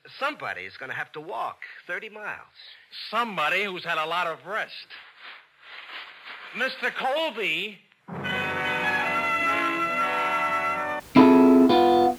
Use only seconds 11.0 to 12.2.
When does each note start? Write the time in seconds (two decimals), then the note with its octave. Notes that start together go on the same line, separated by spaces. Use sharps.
11.16 C4 E4 F4 G#4 A4
11.69 B3 F4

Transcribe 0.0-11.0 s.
somebody's going to have to walk 30 miles. Somebody who's had a lot of rest. Mr. Colby.